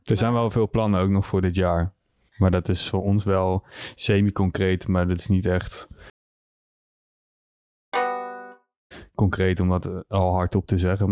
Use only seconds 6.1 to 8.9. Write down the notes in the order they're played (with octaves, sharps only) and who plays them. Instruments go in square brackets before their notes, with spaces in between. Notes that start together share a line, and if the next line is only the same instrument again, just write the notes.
[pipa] G3 B3 F#4